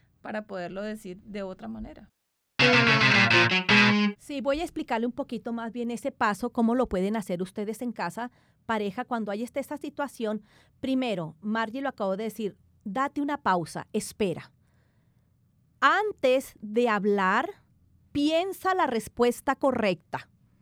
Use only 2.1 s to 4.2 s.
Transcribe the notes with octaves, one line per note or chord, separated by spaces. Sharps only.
C#3 B3
C3 A#3
C#3 A3
C3 G#3
A#2 G3
A#2 F3
F#3
B2 G#3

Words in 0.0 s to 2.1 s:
para poderlo decir de otra manera.